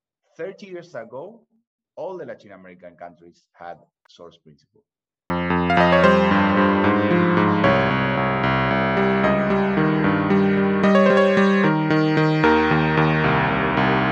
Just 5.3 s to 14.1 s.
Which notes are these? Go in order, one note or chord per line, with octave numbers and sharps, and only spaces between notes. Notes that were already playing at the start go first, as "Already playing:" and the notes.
Already playing: F2
F2
F5
F2 D#5
C#5
G3 C5
G2
G2
G#2
F3
G#2
C2 C#5
C2
C2
C2
C2
G3
C#2 D#5
G3
D#3
G2
G3
G3
G3 D#5
C#5
G3 C5
C#5
G3
D#3 A#4
D#3
D#3
D#2 A#4
D#2
D#2
C2
C2
C2